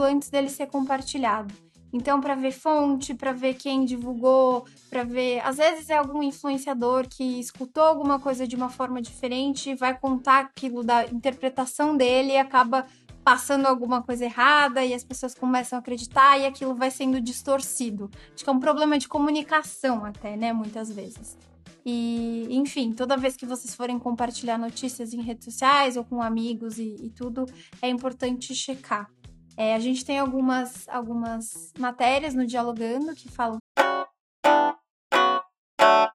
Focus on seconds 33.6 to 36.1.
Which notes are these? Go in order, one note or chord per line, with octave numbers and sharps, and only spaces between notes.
C#3 G3 D4 F#4
E3 G3 B3 D4
C#3 F#3 B3 F#4
D3 F#3 A3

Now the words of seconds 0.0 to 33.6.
antes dele ser compartilhado. Então, para ver fonte, para ver quem divulgou, para ver. Às vezes é algum influenciador que escutou alguma coisa de uma forma diferente, vai contar aquilo da interpretação dele e acaba passando alguma coisa errada e as pessoas começam a acreditar e aquilo vai sendo distorcido. Acho que é um problema de comunicação até, né, muitas vezes. E, enfim, toda vez que vocês forem compartilhar notícias em redes sociais ou com amigos e, e tudo, é importante checar. É, a gente tem algumas, algumas matérias no Dialogando que falam